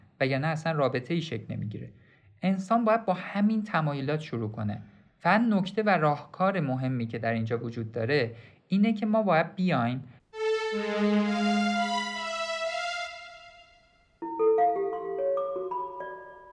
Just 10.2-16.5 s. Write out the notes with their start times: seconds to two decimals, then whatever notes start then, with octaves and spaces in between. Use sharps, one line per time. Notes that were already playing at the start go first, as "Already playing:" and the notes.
10.32 A4
10.71 G#3
11.23 F5
11.73 B5
12.13 E5
12.63 F5
14.22 E4
14.39 A4
14.58 F5
14.76 G4
14.93 C6
15.18 C#5
15.37 D6
15.56 F#4
15.71 B5
16.00 D5